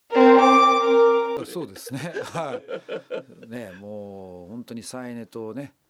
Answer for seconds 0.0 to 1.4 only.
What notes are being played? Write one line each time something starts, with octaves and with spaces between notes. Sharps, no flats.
C4 A#4
D6
A#4